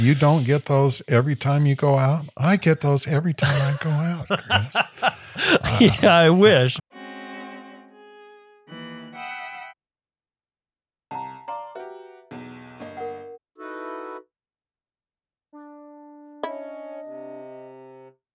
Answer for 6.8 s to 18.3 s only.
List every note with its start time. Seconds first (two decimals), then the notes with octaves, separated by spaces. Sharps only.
6.94 G#3 C4 C#4 F#4
7.92 G#4
8.67 D#2 E3 F#6
9.14 E5 F#5 G5 B5 D#6 E6
11.11 C2 A5 A#5
11.48 D5 F5 A#5 C6
11.75 F#4 G4 B4 E5
12.31 B1 E2
12.80 G1 A#3 D#5
12.97 A#4 F#5
13.58 D#4 E4 F#4 A4 B4
15.53 D4
16.43 C#4 E4 D#5
17.03 C3